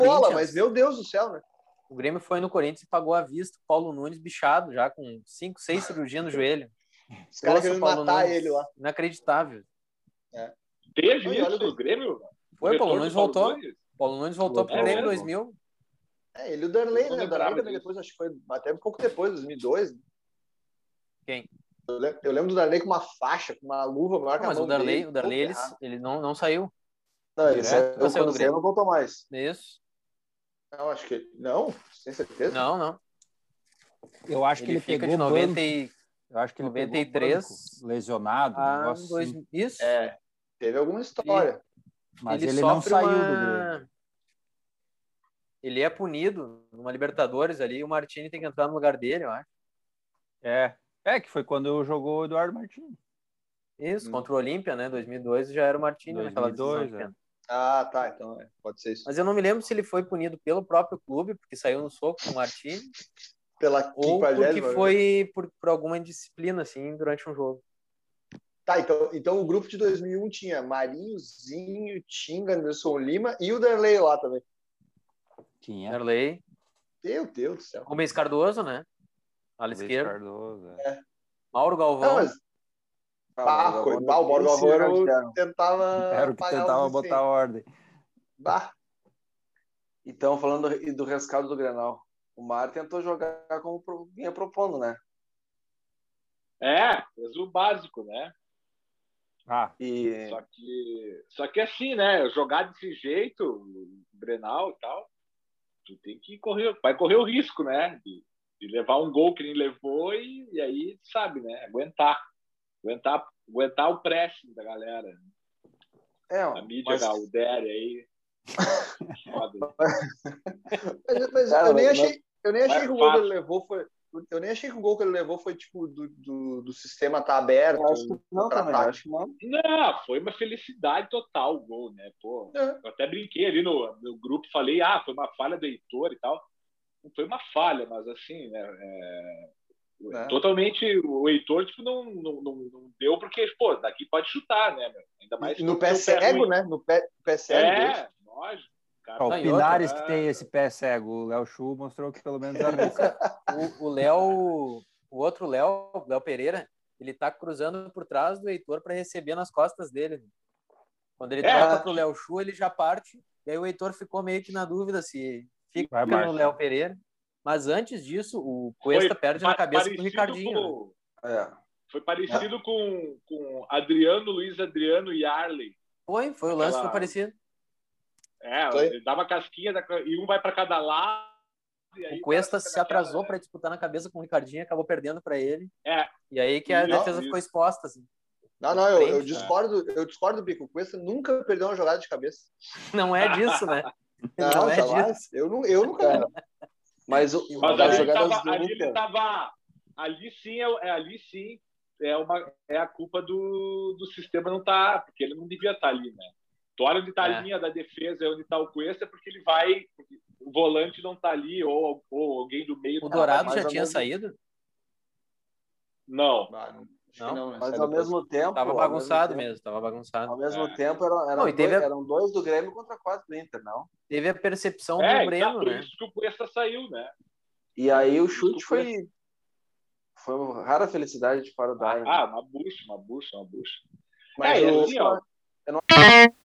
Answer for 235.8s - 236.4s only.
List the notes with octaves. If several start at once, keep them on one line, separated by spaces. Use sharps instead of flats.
E4
D3
G#3
A#3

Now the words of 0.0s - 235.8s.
Tudo bola, mas meu Deus do céu, né? O Grêmio foi no Corinthians e pagou à vista Paulo Nunes bichado, já com cinco, seis cirurgias no joelho. Os caras querendo matar Nunes. ele lá. Inacreditável. É. Teve Oi, isso no Grêmio? Foi, Paulo Nunes voltou. Paulo Nunes voltou para o Grêmio em 2000. É, ele e o Darley, né? O Darley também depois, acho que foi até um pouco depois, 2002. Quem? Eu lembro, eu lembro do Darley com uma faixa, com uma luva maior que a Mas o Darley, dele. o Darley ele, ele não, não saiu. Não, ele saiu, não saiu do Grêmio. não voltou mais. Isso. Não, acho que. Não, sem certeza. Não, não. Eu acho que ele, ele fica pegou de 90 e... Eu acho que ele 93 lesionado, ah, dois, assim. Isso. É. Teve alguma história. Mas ele, ele não saiu uma... do Grêmio. Ele é punido numa Libertadores ali, e o Martini tem que entrar no lugar dele, eu acho. É, é que foi quando jogou o Eduardo Martini. Isso, hum. contra o Olímpia, né? 2002 já era o Martini 2002, naquela é. Ah, tá, então é, pode ser isso. Mas eu não me lembro se ele foi punido pelo próprio clube, porque saiu no soco com o Martini. Pela ou porque foi por, por alguma indisciplina, assim, durante um jogo. Tá, então, então o grupo de 2001 tinha Marinhozinho, Tinga, Anderson Lima e o Darley lá também. Tinha. Darley. Meu Deus do céu. Rubens Cardoso, né? Ala esquerda. Cardoso, é. é. Mauro Galvão. Não, mas... Ah, bah, o Mauro Galvão era o tentava. Era o que tentava botar ordem. Bah. Então, falando do rescaldo do Grenal, o Mar tentou jogar como vinha propondo, né? É, fez o básico, né? Ah, e... só, que, só que assim, né? Jogar desse jeito, Grenal e tal, tu tem que correr, vai correr o risco, né? De, de levar um gol que nem levou e, e, aí, sabe, né? Aguentar. Aguentar, aguentar o pressing da galera. É, a mídia, mas... Derry aí. Foda. mas, mas Cara, eu nem achei, eu nem achei que o gol que ele levou foi eu nem achei que o gol que ele levou foi tipo do, do, do sistema tá aberto. Eu acho que não, também, acho que não. Não, foi uma felicidade total o gol, né? Pô, é. Eu até brinquei ali no, no grupo, falei, ah, foi uma falha do Heitor e tal. Não foi uma falha, mas assim, né? É, É. Totalmente, o Heitor tipo, não, não, não, não, deu porque, pô, daqui pode chutar, né, meu? Ainda mais no pé cego, né? No pé, pé cego. É, lógico. Cara, o Pinares outra, que tem esse pé cego, o Léo Chu mostrou que pelo menos arrisca. o Léo, o outro Léo, Léo Pereira, ele tá cruzando por trás do Heitor para receber nas costas dele. Quando ele é, troca pro Léo Chu, ele já parte. E aí o Heitor ficou meio que na dúvida se fica no Léo Pereira. Mas antes disso, o Cuesta foi perde na cabeça do Ricardinho. Com... Né? É. Foi parecido é. com, com Adriano, Luiz Adriano e Arley. Foi, foi o lance Aquela... foi parecido. É, foi. ele dava casquinha da... e um vai para cada lado. o Cuesta se atrasou para disputar na cabeça com o Ricardinho, acabou perdendo para ele. É. E aí que a não, defesa isso. ficou exposta. Assim. Não, não, eu, eu discordo, eu discordo, Bico. O Cuesta nunca perdeu uma jogada de cabeça. Não é disso, né? Não, não é disso. Eu, não, eu nunca. Mas, o, Mas ali, tava, ali ele tava. Ali sim, é, é, ali sim é, uma, é a culpa do, do sistema não tá, porque ele não devia estar tá ali, né? Tu olha onde está é. a linha da defesa, onde está o Cuesta, porque ele vai. Porque o volante não está ali, ou, ou alguém do meio. O tá Dourado já tinha saído? Não. não. Não. mas ao mesmo tempo. Tava bagunçado mesmo, tempo, tava bagunçado. Ao mesmo é. tempo, eram, eram, não, dois, a... eram dois do Grêmio contra quatro do Inter, não? Teve a percepção é, do Breno, tá, né? Por isso que o Cuesta saiu, né? E aí o chute foi. Foi uma rara felicidade de fora da área. Ah, uma bucha, uma bucha, uma bucha. Mas é, eu, assim, ó, eu não